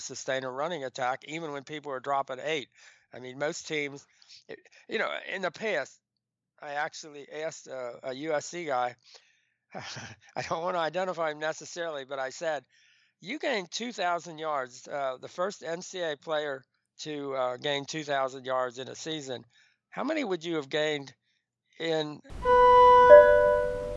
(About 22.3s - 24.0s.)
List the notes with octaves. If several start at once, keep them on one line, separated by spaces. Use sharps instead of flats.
B4
D5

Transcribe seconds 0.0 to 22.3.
sustain a running attack even when people are dropping eight i mean most teams you know in the past I actually asked a, a USC guy. I don't want to identify him necessarily, but I said, "You gained 2,000 yards, uh, the first NCAA player to uh, gain 2,000 yards in a season. How many would you have gained in